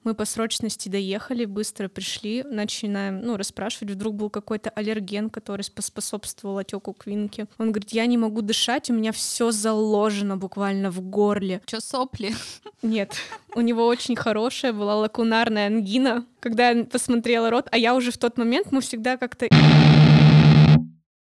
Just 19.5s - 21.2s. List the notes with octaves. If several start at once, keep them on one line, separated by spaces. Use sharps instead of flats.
D#2 D3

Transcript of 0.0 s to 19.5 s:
Мы по срочности доехали, быстро пришли, начинаем, ну, расспрашивать. Вдруг был какой-то аллерген, который способствовал отеку квинки. Он говорит, я не могу дышать, у меня все заложено буквально в горле. Че сопли? Нет, у него очень хорошая была лакунарная ангина. Когда я посмотрела рот, а я уже в тот момент, мы всегда как-то...